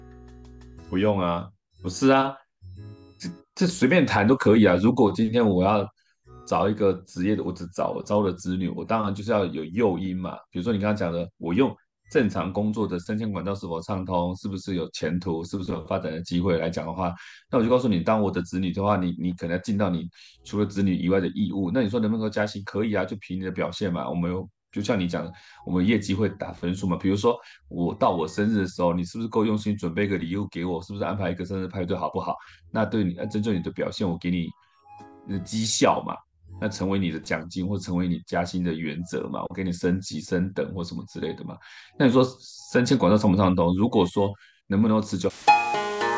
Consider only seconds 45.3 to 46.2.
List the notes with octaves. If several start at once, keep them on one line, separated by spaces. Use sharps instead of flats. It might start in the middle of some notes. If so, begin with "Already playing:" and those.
A#2 G#5
G#3
A#2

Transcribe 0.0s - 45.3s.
不用啊，不是啊，这这随便谈都可以啊。如果今天我要找一个职业的，我只找我招我的子女，我当然就是要有诱因嘛。比如说你刚刚讲的，我用。正常工作的升迁管道是否畅通，是不是有前途，是不是有发展的机会来讲的话，那我就告诉你，当我的子女的话，你你可能要尽到你除了子女以外的义务。那你说能不能够加薪？可以啊，就凭你的表现嘛。我们就像你讲，我们业绩会打分数嘛。比如说我到我生日的时候，你是不是够用心准备个礼物给我？是不是安排一个生日派对，好不好？那对你，针对你的表现，我给你的绩效嘛。那成为你的奖金或成为你加薪的原则嘛？我给你升级升等或什么之类的嘛？那你说升迁管道畅不畅通？如果说能不能持久？